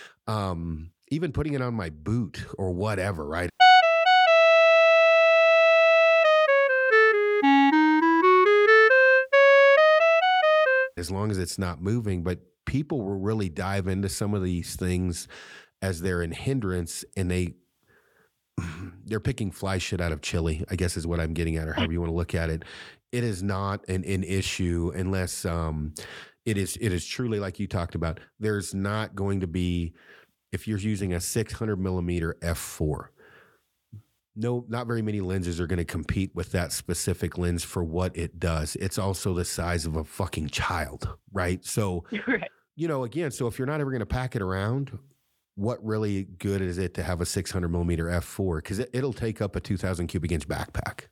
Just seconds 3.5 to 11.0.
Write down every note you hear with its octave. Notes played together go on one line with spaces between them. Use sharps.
F#5
E5
F#5
E5
D#5
C#5
C5
A4
G#4
C#4
D#4
E4
F#4
G#4
A4
C5
C#5
D#5
E5
F#5
D#5
C5